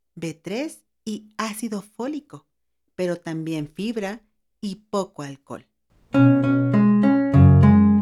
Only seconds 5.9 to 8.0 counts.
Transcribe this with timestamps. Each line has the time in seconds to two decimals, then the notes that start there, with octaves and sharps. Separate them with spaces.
6.14 B2 C#4
6.44 C#4
6.74 G#3
7.03 C#4
7.33 F#2 C#3
7.63 G#3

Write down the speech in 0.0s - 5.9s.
B3 y ácido fólico, pero también fibra, y poco alcohol.